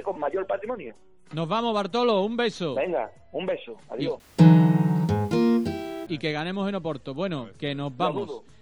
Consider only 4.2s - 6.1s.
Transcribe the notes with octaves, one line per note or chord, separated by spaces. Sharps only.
D3 E3 F#3 D#4
G#2
A#3 F4
E4 G4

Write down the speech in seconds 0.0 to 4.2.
con mayor patrimonio. Nos vamos, Bartolo, un beso. Venga, un beso, adiós.